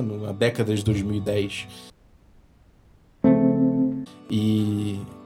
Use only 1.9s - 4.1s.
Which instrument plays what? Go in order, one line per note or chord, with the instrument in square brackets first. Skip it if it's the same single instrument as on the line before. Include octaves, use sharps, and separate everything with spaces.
[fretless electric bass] C#3 F3 A3 [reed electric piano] C4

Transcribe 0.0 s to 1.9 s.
Na década de 2010.